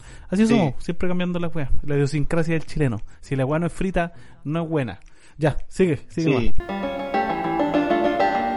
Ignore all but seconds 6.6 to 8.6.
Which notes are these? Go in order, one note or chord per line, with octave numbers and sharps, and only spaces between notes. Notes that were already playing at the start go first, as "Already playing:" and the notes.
Already playing: F4
G3
C#4
C#4
A3 G4
E3
E3
D4
D4 F4
A3 F4
D4 F4
D4 G4
A#3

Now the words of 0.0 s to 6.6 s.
Así somos, siempre cambiando la weá. La idiosincrasia del chileno. Si la weá no es frita, no es buena. Ya, sigue, sigue.